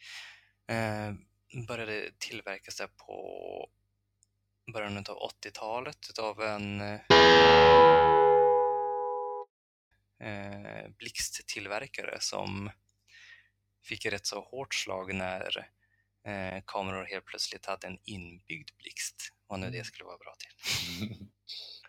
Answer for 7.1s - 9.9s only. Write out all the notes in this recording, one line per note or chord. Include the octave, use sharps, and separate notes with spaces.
G#4 B4